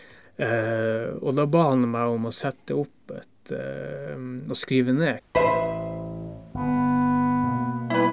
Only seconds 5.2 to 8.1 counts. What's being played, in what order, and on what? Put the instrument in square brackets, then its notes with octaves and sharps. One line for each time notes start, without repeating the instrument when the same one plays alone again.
[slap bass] A1 [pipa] B4 C5 E5
[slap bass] G1 [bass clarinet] B3
[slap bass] B2 A#3
[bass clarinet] G3 [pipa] E4 B4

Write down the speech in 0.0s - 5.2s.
eh, og da ba han meg om å sette opp et eh, og skrive ned